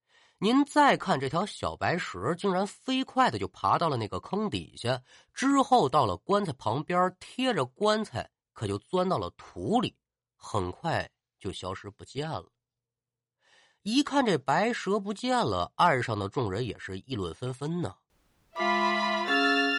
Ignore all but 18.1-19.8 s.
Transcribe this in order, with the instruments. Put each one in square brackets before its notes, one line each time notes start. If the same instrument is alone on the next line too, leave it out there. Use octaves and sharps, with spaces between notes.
[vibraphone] G#3 D6 [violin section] F4 E5 B5
[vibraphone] C#4 G#4 F5 [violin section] E6 F6 A6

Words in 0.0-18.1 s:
您再看这条小白蛇，竟然飞快的就爬到了那个坑底下，之后到了棺材旁边，贴着棺材，可就钻到了土里。很快就消失不见了。一看这白蛇不见了，岸上的众人也是议论纷纷呢。